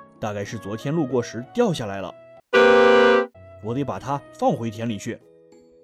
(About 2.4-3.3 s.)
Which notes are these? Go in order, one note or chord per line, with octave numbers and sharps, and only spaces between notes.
A#3 C4 G4 B4